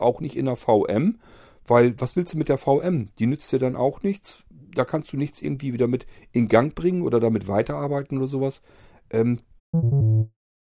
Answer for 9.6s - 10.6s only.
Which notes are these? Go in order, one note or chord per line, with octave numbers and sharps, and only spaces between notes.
E3
A#2
C#3
A2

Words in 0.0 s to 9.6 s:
Auch nicht in der VM, weil was willst du mit der VM? Die nützt dir dann auch nichts. Da kannst du nichts irgendwie wieder mit in Gang bringen oder damit weiterarbeiten oder sowas. Ähm,